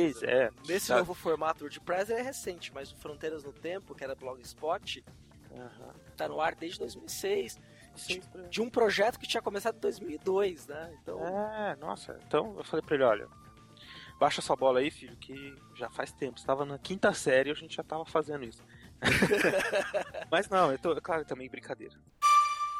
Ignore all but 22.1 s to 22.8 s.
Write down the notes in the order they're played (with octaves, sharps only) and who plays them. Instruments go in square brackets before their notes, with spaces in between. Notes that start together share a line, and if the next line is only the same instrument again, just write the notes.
[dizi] D6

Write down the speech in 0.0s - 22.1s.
Seis, é. Nesse Tá. novo formato WordPress ele é recente, mas o Fronteiras no Tempo, que era Blogspot, Aham. Tá no ar desde 2006. De, de um projeto que tinha começado em 2002, né? Então, É, nossa. Então eu falei pra ele, olha, baixa sua bola aí, filho, que já faz tempo. Estava na quinta série e a gente já tava fazendo isso. Mas não, eu tô, claro, também brincadeira.